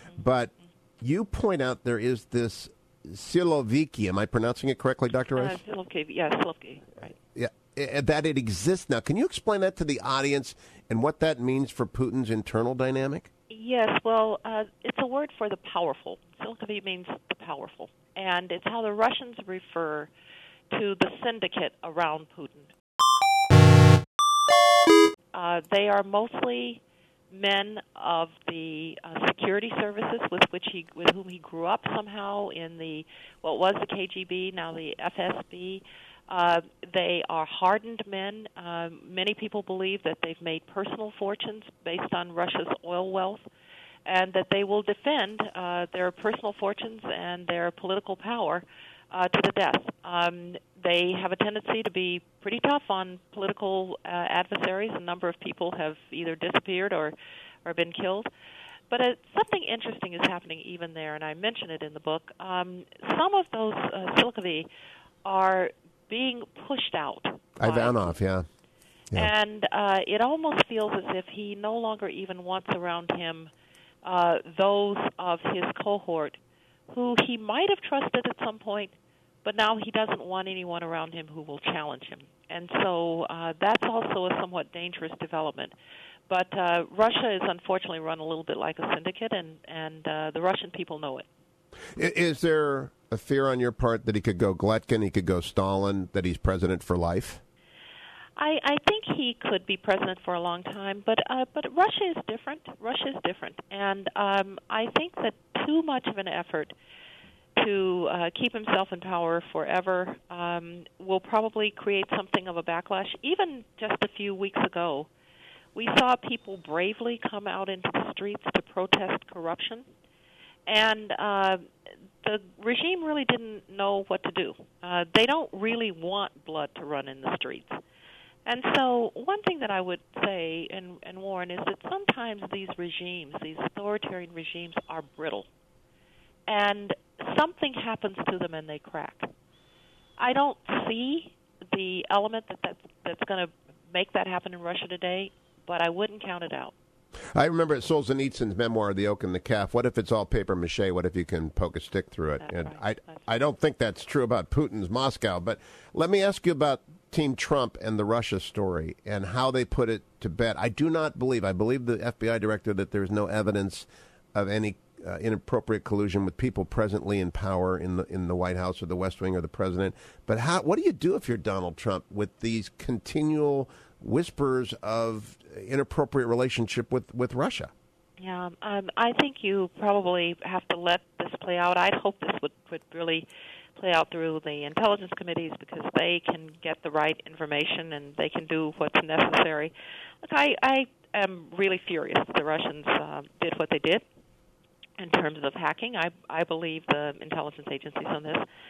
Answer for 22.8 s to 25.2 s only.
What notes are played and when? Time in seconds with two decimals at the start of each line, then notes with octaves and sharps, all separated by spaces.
22.99 C6 D6
23.22 G5
23.50 G2 B2 D#3
24.19 D6
24.49 D5 F5 C#6
24.87 E4 G#4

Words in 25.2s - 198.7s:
Uh, they are mostly men of the uh, security services with which he with whom he grew up somehow in the what was the KGB now the FSB uh, they are hardened men uh, many people believe that they've made personal fortunes based on Russia's oil wealth and that they will defend uh, their personal fortunes and their political power uh, to the death. Um, they have a tendency to be pretty tough on political uh, adversaries. A number of people have either disappeared or, or been killed. But uh, something interesting is happening even there, and I mention it in the book. Um, some of those uh, are being pushed out. Ivanov, yeah. yeah. And uh, it almost feels as if he no longer even wants around him uh, those of his cohort who he might have trusted at some point, but now he doesn't want anyone around him who will challenge him. And so uh, that's also a somewhat dangerous development. But uh, Russia is unfortunately run a little bit like a syndicate, and, and uh, the Russian people know it. Is there a fear on your part that he could go Gletkin, he could go Stalin, that he's president for life? I, I think he could be president for a long time, but uh, but Russia is different. Russia is different, and um, I think that too much of an effort to uh, keep himself in power forever um, will probably create something of a backlash. Even just a few weeks ago, we saw people bravely come out into the streets to protest corruption, and uh, the regime really didn't know what to do. Uh, they don't really want blood to run in the streets. And so, one thing that I would say and, and warn is that sometimes these regimes, these authoritarian regimes, are brittle. And something happens to them and they crack. I don't see the element that that's, that's going to make that happen in Russia today, but I wouldn't count it out. I remember Solzhenitsyn's memoir, The Oak and the Calf. What if it's all paper mache? What if you can poke a stick through it? That's and right. I, I don't think that's true about Putin's Moscow. But let me ask you about Team Trump and the Russia story and how they put it to bed. I do not believe, I believe the FBI director that there's no evidence of any uh, inappropriate collusion with people presently in power in the in the White House or the West Wing or the president. But how? What do you do if you're Donald Trump with these continual whispers of inappropriate relationship with, with Russia. Yeah, um, I think you probably have to let this play out. I'd hope this would, would really play out through the intelligence committees because they can get the right information and they can do what's necessary. Look, I, I am really furious that the Russians uh, did what they did in terms of hacking. I, I believe the intelligence agencies on this,